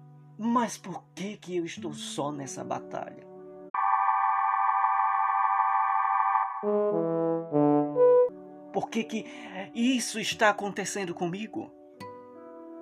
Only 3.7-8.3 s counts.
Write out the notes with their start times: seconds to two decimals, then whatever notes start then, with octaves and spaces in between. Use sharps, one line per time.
3.74 G5 A5 B5 C#6 D6
6.63 G#3
6.92 E3
7.53 D3
7.96 B4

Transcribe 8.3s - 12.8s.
Por que que isso está acontecendo comigo?